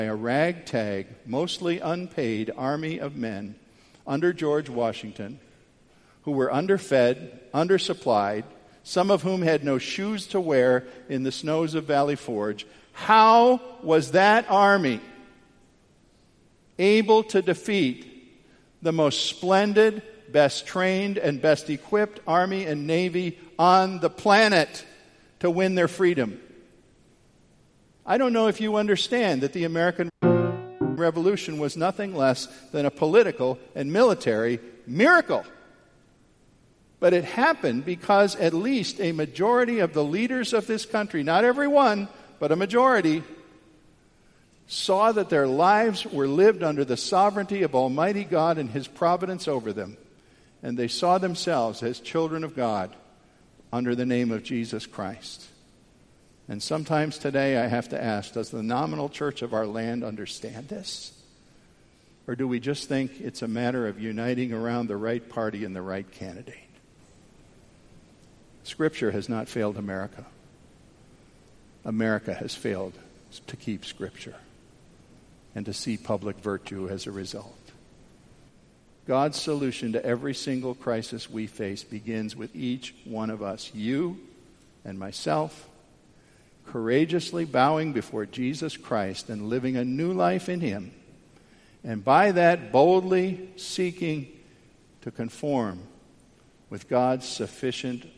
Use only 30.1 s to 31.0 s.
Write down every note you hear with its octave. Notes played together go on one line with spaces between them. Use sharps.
A#2 F3 F#4
C3 D#3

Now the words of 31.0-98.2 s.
Revolution was nothing less than a political and military miracle. But it happened because at least a majority of the leaders of this country, not everyone, but a majority, saw that their lives were lived under the sovereignty of Almighty God and His providence over them. And they saw themselves as children of God under the name of Jesus Christ. And sometimes today I have to ask does the nominal church of our land understand this? Or do we just think it's a matter of uniting around the right party and the right candidate? Scripture has not failed America. America has failed to keep Scripture and to see public virtue as a result. God's solution to every single crisis we face begins with each one of us, you and myself, courageously bowing before Jesus Christ and living a new life in Him, and by that boldly seeking to conform with God's sufficient,